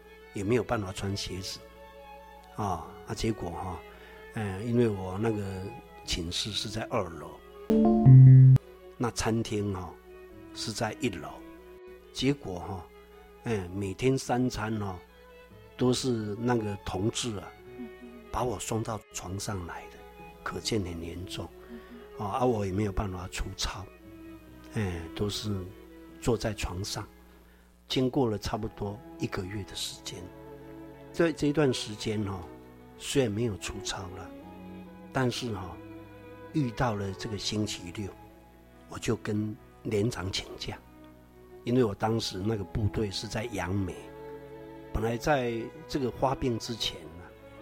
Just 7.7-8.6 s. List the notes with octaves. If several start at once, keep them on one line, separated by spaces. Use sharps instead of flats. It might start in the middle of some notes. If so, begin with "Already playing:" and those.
Already playing: A3 D4
F4
C3
C3